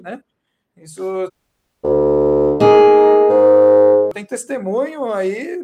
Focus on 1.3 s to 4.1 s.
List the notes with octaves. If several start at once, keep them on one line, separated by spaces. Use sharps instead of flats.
D2
A#3 D#4 G#4
G#2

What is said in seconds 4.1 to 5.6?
tem testemunho aí,